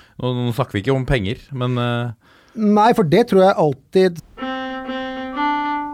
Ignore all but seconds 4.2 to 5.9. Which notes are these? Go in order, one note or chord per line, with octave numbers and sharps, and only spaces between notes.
C4
C4
D4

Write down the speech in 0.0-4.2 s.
nå, nå snakker vi ikke om penger, men eh, Nei, for det tror jeg alltid